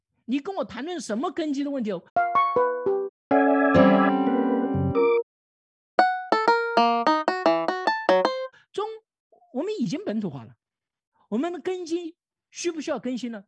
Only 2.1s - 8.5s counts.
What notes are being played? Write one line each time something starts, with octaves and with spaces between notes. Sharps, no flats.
F5
C#6
B4
G4
C#4 A4 D5 E5 F#5 G#5
G3 C4
A#3 B4
F#2 C#3
F4 A#4 D6
F#5
A4
A#4
A#3
D#4
F#4
E3
F#4
A5
F#3
C5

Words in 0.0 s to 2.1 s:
你跟我谈论什么根基的问题？